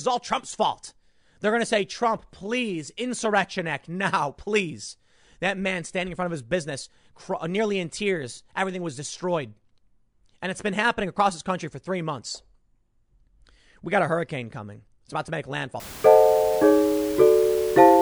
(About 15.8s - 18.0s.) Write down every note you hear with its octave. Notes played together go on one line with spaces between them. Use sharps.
A4 C5 D#5 F#5 A5
D#4 G#4 C#5
F#4 A4 D5
E4 G4 C5 F5 A5